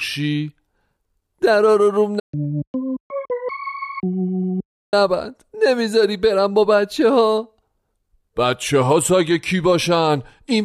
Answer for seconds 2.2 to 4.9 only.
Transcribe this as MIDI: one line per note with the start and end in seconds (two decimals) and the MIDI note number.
2.33 2.62 50
2.74 2.96 60
3.10 3.25 73
3.30 3.48 71
3.49 4.00 85
4.03 4.60 54